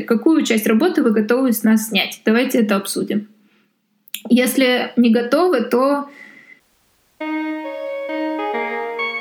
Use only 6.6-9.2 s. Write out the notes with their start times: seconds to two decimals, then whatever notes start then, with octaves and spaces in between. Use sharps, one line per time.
7.21 D#4
7.65 C#5
8.09 D#4
8.39 G#4
8.53 A#3
8.99 C#6